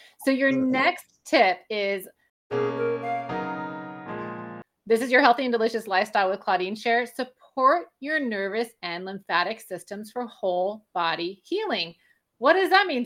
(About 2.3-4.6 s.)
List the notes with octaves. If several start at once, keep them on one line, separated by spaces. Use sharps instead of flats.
B2 A#3 C#4 G#4
A#4
F5
C#3 F#3 B3 D#4 A#4
A#2 F3 G#3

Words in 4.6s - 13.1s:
this is your healthy and delicious lifestyle with Claudine Share. Support your nervous and lymphatic systems for whole body healing. What does that mean?